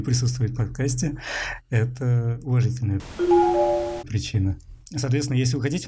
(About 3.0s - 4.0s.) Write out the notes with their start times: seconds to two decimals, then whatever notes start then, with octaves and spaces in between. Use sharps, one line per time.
3.19 F4
3.31 G#5
3.42 F#5
3.54 D5